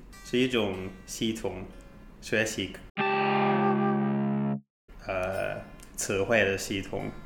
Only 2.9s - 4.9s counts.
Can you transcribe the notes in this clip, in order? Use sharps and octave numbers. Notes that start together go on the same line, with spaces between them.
C#2 G4 A5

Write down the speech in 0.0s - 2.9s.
是一种系统学习。